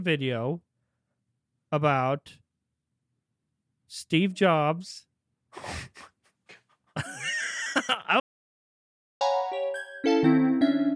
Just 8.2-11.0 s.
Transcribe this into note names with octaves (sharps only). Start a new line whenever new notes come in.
C#5 F5 F#5 G#5 A#5 B5
G4 C#5
G6 G#6
C#4 E4 A4 F5 A5
D#3 C4 E4
C#4 D4 E5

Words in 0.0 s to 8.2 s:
video about Steve Jobs. I